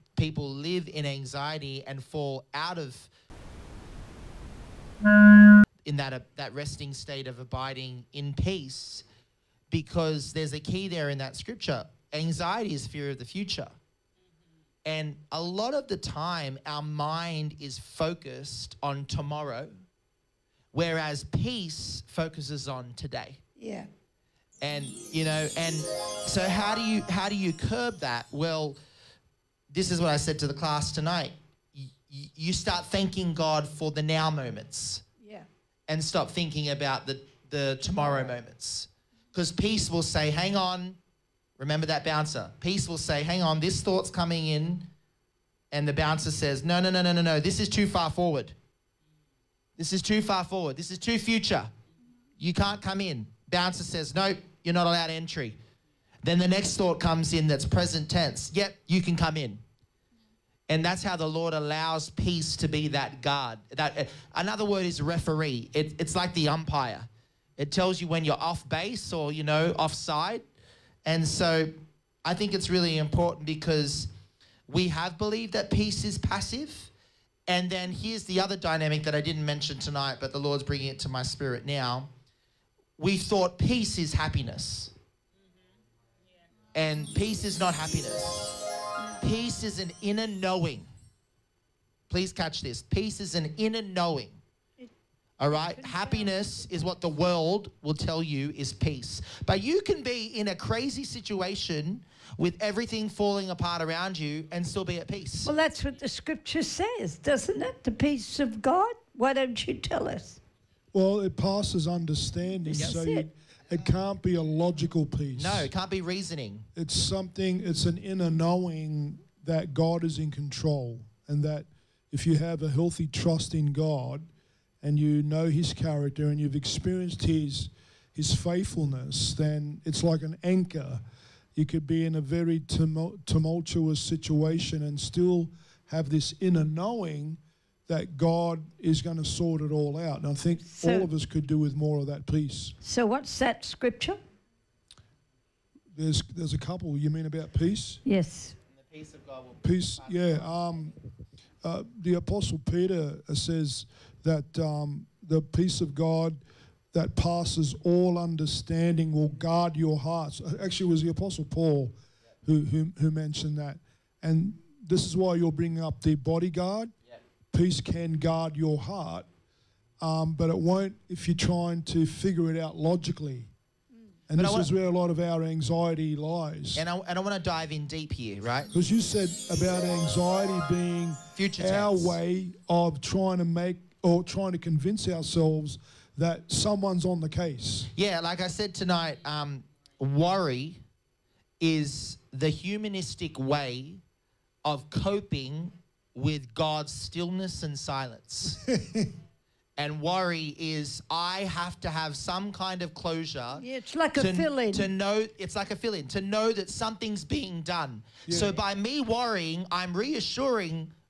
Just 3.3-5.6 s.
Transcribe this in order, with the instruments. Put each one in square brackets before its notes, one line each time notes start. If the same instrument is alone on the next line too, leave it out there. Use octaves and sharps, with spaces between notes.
[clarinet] G#3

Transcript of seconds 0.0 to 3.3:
people live in anxiety and fall out of